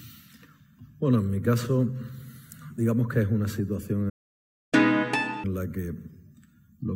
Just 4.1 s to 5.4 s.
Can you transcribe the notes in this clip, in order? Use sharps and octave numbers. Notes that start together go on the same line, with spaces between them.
B2 G#3 B3 D#4
A5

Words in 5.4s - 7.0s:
en la que lo